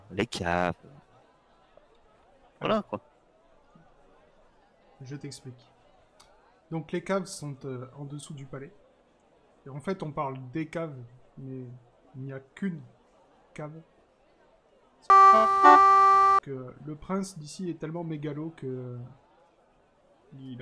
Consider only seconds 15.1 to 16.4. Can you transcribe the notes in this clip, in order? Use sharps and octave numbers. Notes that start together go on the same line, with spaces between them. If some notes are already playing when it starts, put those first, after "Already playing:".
Already playing: G4
A3
D4 F#4